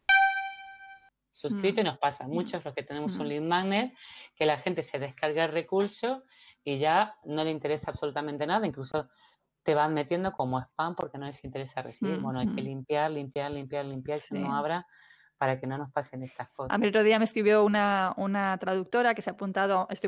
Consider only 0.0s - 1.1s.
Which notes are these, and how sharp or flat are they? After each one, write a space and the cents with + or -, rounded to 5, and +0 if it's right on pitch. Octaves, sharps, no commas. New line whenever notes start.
G5 -15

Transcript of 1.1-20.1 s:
suscrito y mm. nos pasa. Muchos los que tenemos un mm. lead magnet, que la gente se descarga el recurso y ya no le interesa absolutamente nada, incluso te van metiendo como spam porque no les interesa recibir. Bueno, hay que limpiar, limpiar, limpiar, limpiar, si no abra para que no nos pasen estas cosas. A mí el otro día me escribió una, una traductora que se ha apuntado, estoy